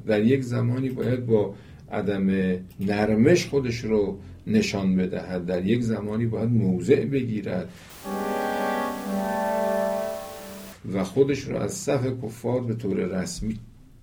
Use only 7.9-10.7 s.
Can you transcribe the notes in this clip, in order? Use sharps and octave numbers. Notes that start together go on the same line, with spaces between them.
G3 G#3 B3 C#4 D4 G4
G3 A3